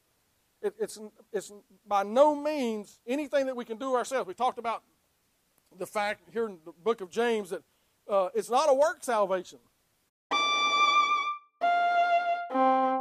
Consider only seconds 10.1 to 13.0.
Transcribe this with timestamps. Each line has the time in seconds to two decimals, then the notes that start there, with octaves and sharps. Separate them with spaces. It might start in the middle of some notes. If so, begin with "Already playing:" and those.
10.32 D6
11.62 F5
12.52 C4